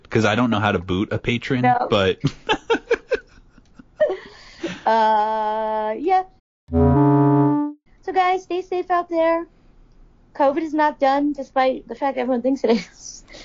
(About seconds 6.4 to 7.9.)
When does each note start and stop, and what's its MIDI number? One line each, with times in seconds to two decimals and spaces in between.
6.71 6.95 40
6.71 7.49 49
6.95 7.67 62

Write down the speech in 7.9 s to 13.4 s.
So guys, stay safe out there. COVID is not done, despite the fact everyone thinks it is.